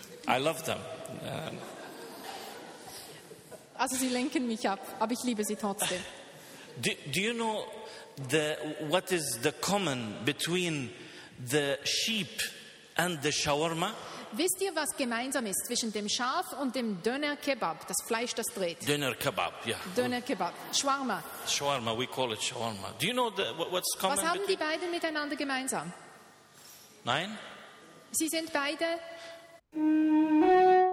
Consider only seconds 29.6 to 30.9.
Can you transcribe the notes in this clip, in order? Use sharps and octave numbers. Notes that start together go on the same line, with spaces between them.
D#4
F#4